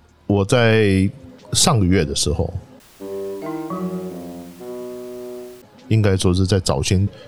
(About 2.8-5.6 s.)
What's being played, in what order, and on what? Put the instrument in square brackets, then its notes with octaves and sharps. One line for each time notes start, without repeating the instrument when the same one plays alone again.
[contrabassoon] G2
[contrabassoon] D#3 [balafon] E4 E5
[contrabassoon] F#2 [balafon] F3 F#3
[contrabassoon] F2
B2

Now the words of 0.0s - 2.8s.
我在上个月的时候，